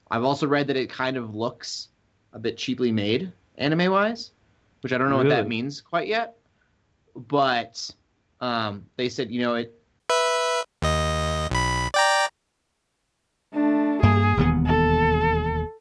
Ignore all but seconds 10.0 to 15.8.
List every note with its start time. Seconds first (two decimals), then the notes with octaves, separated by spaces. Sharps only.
10.10 B4 E5
10.82 D#2 D#5
11.50 B1 B5
11.94 D5 G5 A#5
13.54 A3 D4
14.03 G2 A#3 G#4
14.37 E1 D#2 B3
14.66 A4